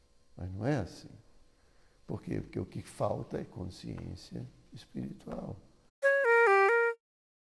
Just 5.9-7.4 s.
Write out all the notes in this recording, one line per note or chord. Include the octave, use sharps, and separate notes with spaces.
C#5
A#4
G4
A#4